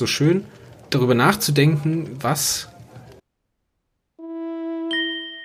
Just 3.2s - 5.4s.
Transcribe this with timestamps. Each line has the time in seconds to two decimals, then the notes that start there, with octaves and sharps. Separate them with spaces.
4.20 E4
4.91 A#6 G7